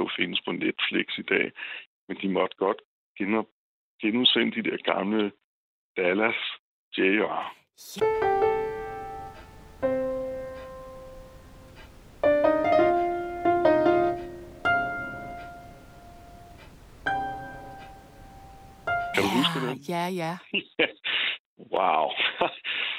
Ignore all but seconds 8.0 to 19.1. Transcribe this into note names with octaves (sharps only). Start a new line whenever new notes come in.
A4
G4
A4
C4 C5
D4 D5
D#4 D#5
F5
D#5
F4 F5
F4 F5
D#4 D#5
F4 F5
F5 F6
G5 G6
F5 F6